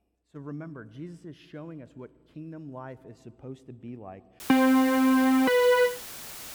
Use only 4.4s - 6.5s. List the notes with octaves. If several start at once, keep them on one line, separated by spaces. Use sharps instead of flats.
C4
B4